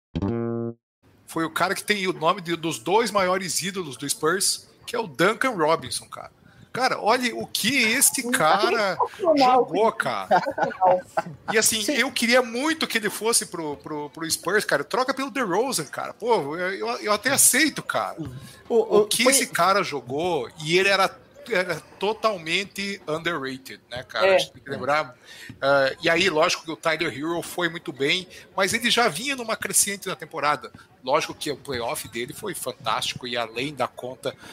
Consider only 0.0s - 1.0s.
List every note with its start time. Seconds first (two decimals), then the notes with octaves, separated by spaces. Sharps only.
0.15 E2
0.22 G2
0.28 A#2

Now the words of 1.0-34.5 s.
foi o cara que tem o nome de, dos dois maiores ídolos do Spurs, que é o Duncan Robinson, cara. Cara, olha o que esse cara jogou, cara. E assim, Sim. eu queria muito que ele fosse pro, pro, pro Spurs, cara. Troca pelo DeRozan, cara. Pô, eu, eu até aceito, cara. O, o, o que foi... esse cara jogou, e ele era era totalmente underrated, né, cara? É. Tem que lembrar. Uh, e aí, lógico que o Tyler Hero foi muito bem, mas ele já vinha numa crescente na temporada. Lógico que o playoff dele foi fantástico e além da conta,